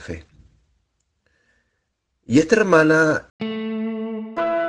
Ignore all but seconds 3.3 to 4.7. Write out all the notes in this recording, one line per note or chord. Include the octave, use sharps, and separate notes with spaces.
A3
E4 B4 E6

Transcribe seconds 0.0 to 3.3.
fe. Y esta hermana